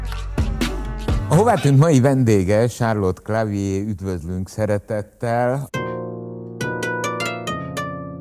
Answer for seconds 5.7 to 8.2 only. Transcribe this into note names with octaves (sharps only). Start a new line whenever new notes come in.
A#2 F3 A#3 D#4 F#4 C5
A#2 F3 A#3 D#4 F#4 B4
B4
D5
F5
E5
F2 C#3 F3 D#5
D5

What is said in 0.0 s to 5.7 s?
A hová tűnt mai vendége, Charlotte Clavier, üdvözlünk szeretettel.